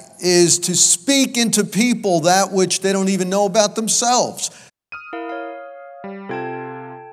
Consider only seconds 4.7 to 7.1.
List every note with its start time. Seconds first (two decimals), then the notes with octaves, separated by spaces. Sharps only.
4.92 D#6 F6 D#7
5.13 E4 A#4 F5
5.29 C#5 F5
6.04 G3
6.29 C3 F4 A4 G5 A5 G#6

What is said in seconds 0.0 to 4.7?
is to speak into people that which they don't even know about themselves.